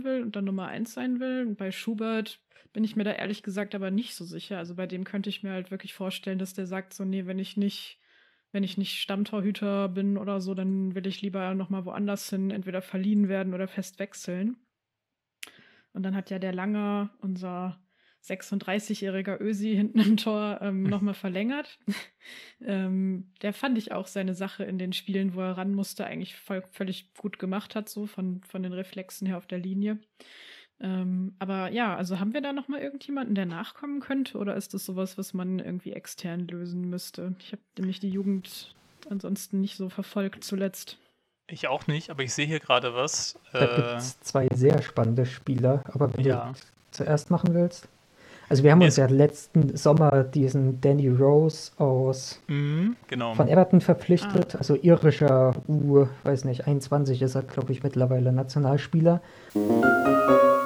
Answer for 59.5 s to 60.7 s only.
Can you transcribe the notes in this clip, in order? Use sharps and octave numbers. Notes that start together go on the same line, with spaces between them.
G#2
A#2
C3 F5 F6
C#3 D#5 D#6
C3 C#5 C#6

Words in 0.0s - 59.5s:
will und dann Nummer eins sein will. Und bei Schubert bin ich mir da ehrlich gesagt aber nicht so sicher. Also bei dem könnte ich mir halt wirklich vorstellen, dass der sagt so, nee, wenn ich nicht, wenn ich nicht Stammtorhüter bin oder so, dann will ich lieber nochmal woanders hin, entweder verliehen werden oder fest wechseln. Und dann hat ja der Lange, unser 36-jähriger Ösi hinten im Tor ähm, nochmal verlängert. ähm, der fand ich auch seine Sache in den Spielen, wo er ran musste, eigentlich voll, völlig gut gemacht hat, so von, von den Reflexen her auf der Linie. Ähm, aber ja, also haben wir da nochmal irgendjemanden, der nachkommen könnte, oder ist das sowas, was man irgendwie extern lösen müsste? Ich habe nämlich die Jugend ansonsten nicht so verfolgt zuletzt. Ich auch nicht, aber ich sehe hier gerade was. Da äh, gibt es zwei sehr spannende Spieler, aber wenn ja. du zuerst machen willst. Also wir haben uns ja letzten Sommer diesen Danny Rose aus mhm, genau. von Everton verpflichtet, ah. also irischer U, weiß nicht, 21 ist er, glaube ich, mittlerweile Nationalspieler.